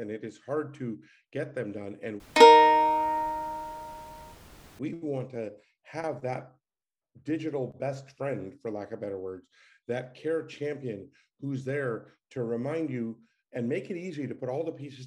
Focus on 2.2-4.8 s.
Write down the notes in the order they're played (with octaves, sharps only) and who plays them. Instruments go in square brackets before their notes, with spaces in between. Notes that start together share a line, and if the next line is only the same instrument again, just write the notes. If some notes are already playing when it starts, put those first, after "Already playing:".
[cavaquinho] D#4 A#4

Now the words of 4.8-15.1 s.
we want to have that digital best friend, for lack of better words, that care champion who's there to remind you and make it easy to put all the pieces